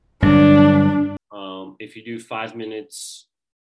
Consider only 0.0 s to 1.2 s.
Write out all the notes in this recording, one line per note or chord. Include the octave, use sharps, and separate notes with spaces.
G2 D3 F#3 D4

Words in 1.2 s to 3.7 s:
Um, if you do five minutes